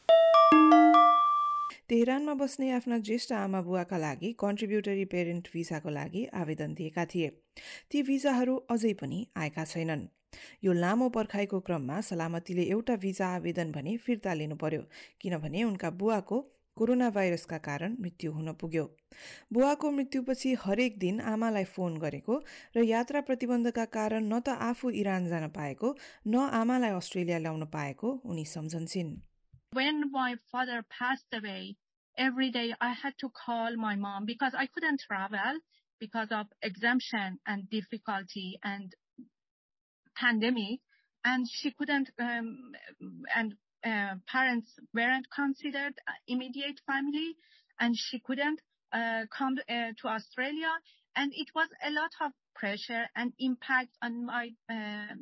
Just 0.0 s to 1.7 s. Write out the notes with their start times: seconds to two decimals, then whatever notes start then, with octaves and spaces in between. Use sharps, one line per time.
0.09 E5
0.34 D6
0.52 D#4
0.72 F5
0.94 D6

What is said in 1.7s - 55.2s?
तेहरानमा बस्ने आफ्ना ज्येष्ठ आमा बुवाका लागि कन्ट्रिब्युटरी पेरेन्ट भिसाको लागि आवेदन दिएका थिए। ती भिसाहरू अझै पनि आएका छैनन्। यो लामो पर्खाइको क्रममा सलामतीले एउटा भिजा आवेदन भने फिर्ता लिनु पर्यो किनभने उनका बुवाको कोरोना भाइरसका कारण मृत्यु हुन पुग्यो बुवाको मृत्युपछि हरेक दिन आमालाई फोन गरेको र यात्रा प्रतिबन्धका कारण न त आफू इरान जान पाएको न आमालाई अस्ट्रेलिया ल्याउन पाएको उनी सम्झन्छन् When my father passed away, every day I had to call my mom because I couldn't travel because of exemption and difficulty and pandemic and she couldn't um, and uh, parents weren't considered immediate family and she couldn't uh, come uh, to Australia and it was a lot of pressure and impact on my uh,